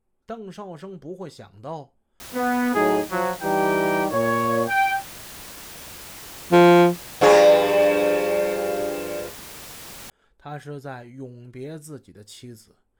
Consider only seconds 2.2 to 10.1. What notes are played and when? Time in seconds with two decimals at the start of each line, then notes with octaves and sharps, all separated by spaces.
2.34 B3
2.74 A2 F#3 D#4 G#4
3.11 F3 F#3
3.42 E3 G3 D#4 G4 G5 A#5
4.11 A#2 C#5
4.67 G5
6.52 F3
7.21 G2 F3 G#4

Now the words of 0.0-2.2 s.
邓少生不会想到，